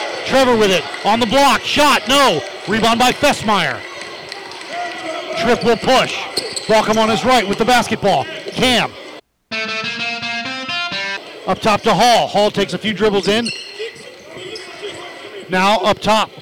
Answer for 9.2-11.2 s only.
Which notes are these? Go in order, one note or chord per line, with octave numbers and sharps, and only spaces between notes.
A3
A3
A#3
A#3
A#3
C4
F4
G3